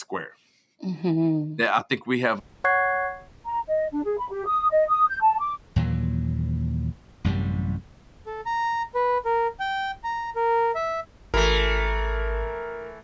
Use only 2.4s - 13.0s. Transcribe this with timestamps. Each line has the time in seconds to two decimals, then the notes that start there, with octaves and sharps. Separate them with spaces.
2.64 C#5 F#5 C#6 F#6 G#6 C7
3.46 A#5
3.68 D#5
3.92 D4
4.04 G#4
4.18 B5
4.31 G4
4.47 D#6
4.71 D#5
4.89 D#6
5.09 G6
5.21 A5
5.40 D6
5.76 D#2 A#2 E3 F#3
7.24 A1 F#2 C3 G3
8.26 A4
8.46 A#5
8.95 B4
9.25 A#4
9.60 G5
10.04 A#5
10.36 A#4
10.75 E5
11.34 G#1 E3 A3 A#4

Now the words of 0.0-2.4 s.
square. Mm-hmm. That I think we have